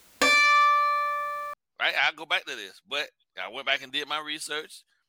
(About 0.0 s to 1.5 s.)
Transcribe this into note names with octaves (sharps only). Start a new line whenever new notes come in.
D5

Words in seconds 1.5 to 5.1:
right? I go back to this, but I went back and did my research,